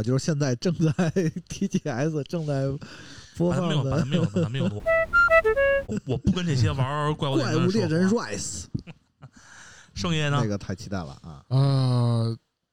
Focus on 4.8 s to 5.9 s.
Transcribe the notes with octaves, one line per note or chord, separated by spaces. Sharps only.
E5
F6
E5
A4
C#5